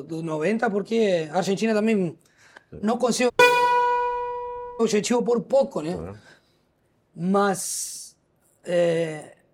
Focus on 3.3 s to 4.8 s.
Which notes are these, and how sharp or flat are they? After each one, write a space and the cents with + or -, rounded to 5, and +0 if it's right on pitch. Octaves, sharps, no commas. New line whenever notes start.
B4 -20